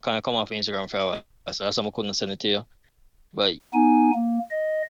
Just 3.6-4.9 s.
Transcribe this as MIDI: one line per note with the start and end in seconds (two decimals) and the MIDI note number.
3.74 4.11 59
3.74 4.11 63
3.74 4.11 80
4.15 4.39 58
4.50 4.82 75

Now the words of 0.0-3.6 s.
kind of come off Instagram for a while, so that's why I couldn't send it to you. But